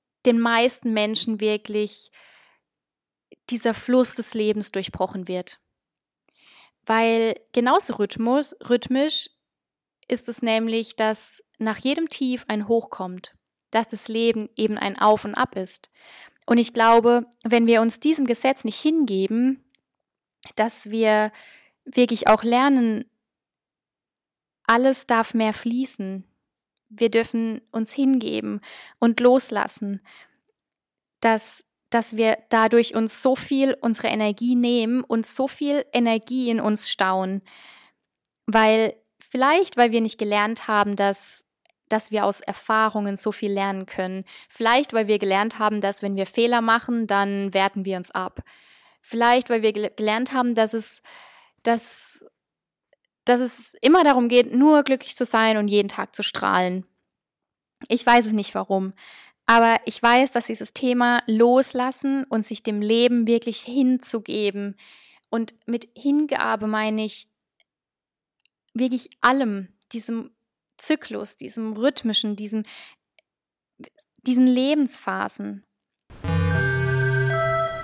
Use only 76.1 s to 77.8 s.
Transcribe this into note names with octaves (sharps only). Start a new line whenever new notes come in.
F#2 E3
C3 G6
E5 E6